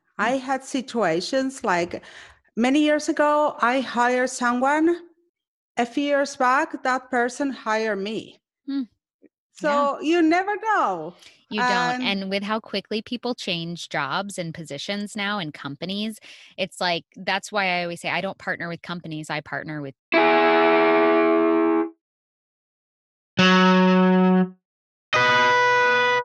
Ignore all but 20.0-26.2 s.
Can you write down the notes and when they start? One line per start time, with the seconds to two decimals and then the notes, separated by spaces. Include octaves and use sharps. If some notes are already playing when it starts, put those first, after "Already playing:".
20.14 E4 G#4
23.39 F#3
25.14 B4 D#5